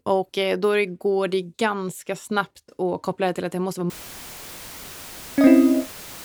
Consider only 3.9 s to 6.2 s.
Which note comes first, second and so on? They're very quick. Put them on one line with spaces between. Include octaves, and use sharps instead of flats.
C#4 D#5 C4 E4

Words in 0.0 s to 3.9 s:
Och eh, då går det ganska snabbt och kopplar det till att det måste vara